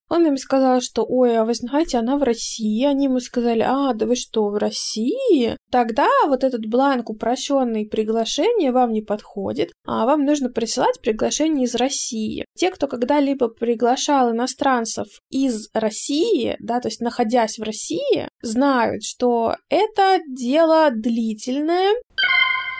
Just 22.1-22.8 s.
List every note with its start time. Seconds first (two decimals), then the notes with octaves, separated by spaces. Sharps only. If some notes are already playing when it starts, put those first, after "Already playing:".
22.18 G6
22.23 F#5
22.28 C6